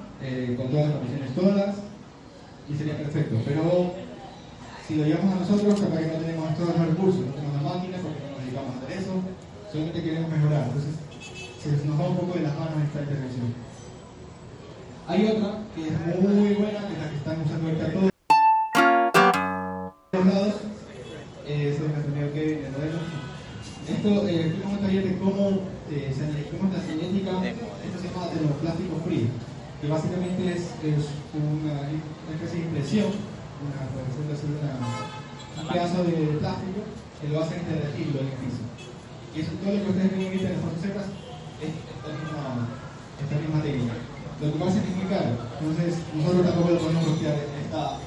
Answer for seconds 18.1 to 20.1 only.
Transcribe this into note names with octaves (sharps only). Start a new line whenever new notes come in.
A5
A#3 C#4 F4
F#3 A#3 B3 G4 E5
F#2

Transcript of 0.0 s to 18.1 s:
eh, con todas las condiciones todas, y sería perfecto. Pero si lo llevamos a nosotros, capaz que no tenemos todos los recursos, no tenemos la máquina porque no nos dedicamos a hacer eso, solamente queremos mejorar. Entonces, se nos va un poco de las manos esta intervención. Hay otra que es muy buena, que es la que están usando ahorita a todos